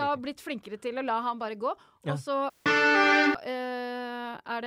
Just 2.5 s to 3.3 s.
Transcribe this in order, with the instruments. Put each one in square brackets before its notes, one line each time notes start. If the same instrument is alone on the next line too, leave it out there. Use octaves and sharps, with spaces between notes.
[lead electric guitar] D4 [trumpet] A4
[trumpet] G4